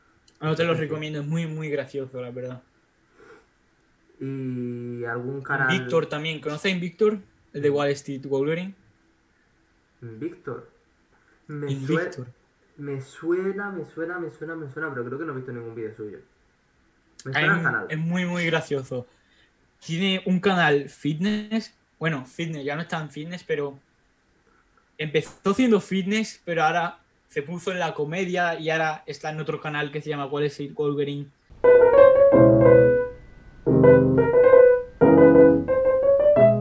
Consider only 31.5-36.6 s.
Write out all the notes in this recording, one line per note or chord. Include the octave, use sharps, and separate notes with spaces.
B4
B4
A#4
C#5
C5
C#5
C#2 B2 G#3 C#4 E4 C5
C5
B4
F2 C3 D#3 G#3 C4 A#4
B4
A#4
B4
C5
B4
F#2 C#3 E3 G#3 B3 A#4
B4
B4
C5
C5
C#5
D5
B2 G#3 E5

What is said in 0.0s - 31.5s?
No te lo recomiendo, es muy, muy gracioso, la verdad. y algún canal Víctor también, ¿conoces a Víctor? El de Wall Street Wolverine. Víctor. Me, sue- Invictor. me suena, me suena, me suena, me suena, pero creo que no he visto ningún vídeo suyo. Es, el es muy, muy gracioso. Tiene un canal fitness. Bueno, fitness, ya no está en fitness, pero empezó haciendo fitness, pero ahora se puso en la comedia y ahora está en otro canal que se llama Wall Street Wolverine,